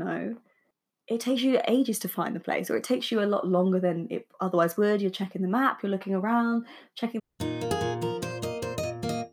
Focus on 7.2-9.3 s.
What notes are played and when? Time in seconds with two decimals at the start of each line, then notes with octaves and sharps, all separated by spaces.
7.40 A#2 D#4
7.61 A#3
7.71 G#4
7.81 A#2
8.01 F3 A#4
8.22 A#2 C5
8.42 A#3 D#5
8.62 A#2 C5
8.78 D#5
8.83 A#2
9.03 A#3
9.09 D#5